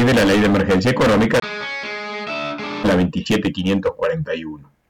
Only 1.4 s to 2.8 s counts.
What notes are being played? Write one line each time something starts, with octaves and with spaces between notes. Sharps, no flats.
G#3
C#4
G#3
D4 E5
G#3 D4